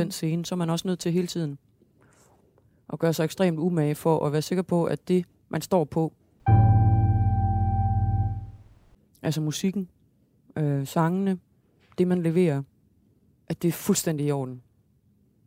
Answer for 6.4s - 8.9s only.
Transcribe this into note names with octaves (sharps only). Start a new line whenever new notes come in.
G1 F#2 A2 G5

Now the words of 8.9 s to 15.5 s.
altså musikken, øh, sangene, det, man leverer, at det er fuldstændig i orden.